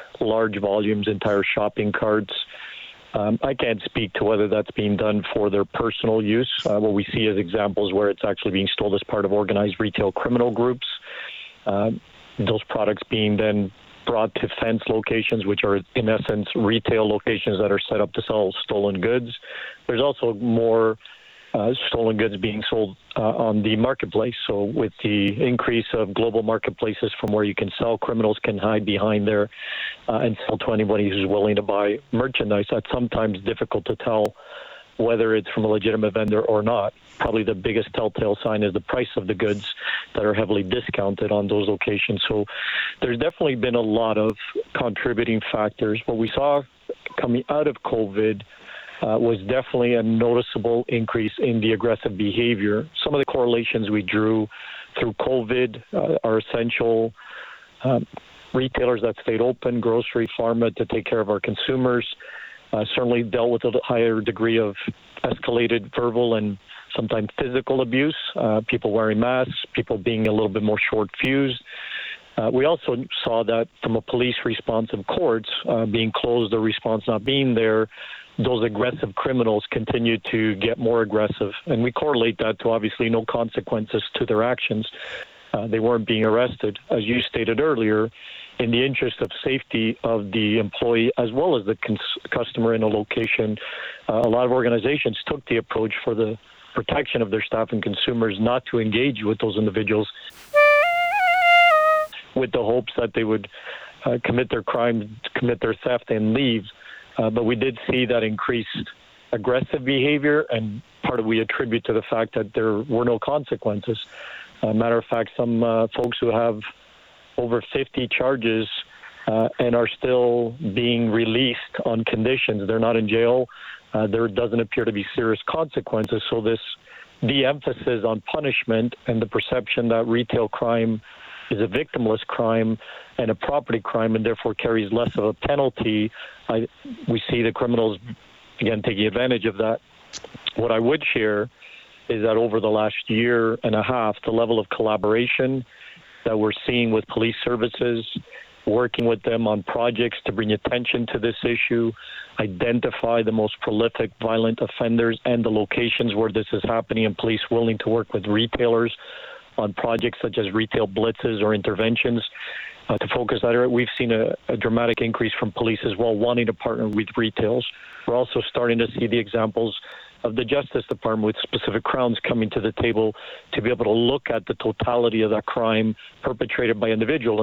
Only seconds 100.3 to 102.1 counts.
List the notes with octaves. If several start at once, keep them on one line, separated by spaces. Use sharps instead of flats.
D5
F5
G#5
F#5
F5
F#5
F5
D#5